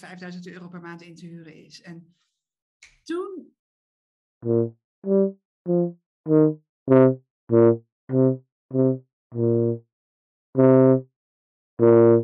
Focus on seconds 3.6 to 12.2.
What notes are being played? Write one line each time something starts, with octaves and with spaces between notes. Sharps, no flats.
A#2
G3
F3
D#3
C3
A#2
C3
C3
A#2
C3
A#2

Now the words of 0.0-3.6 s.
5000 euro per maand in te huren is. En toen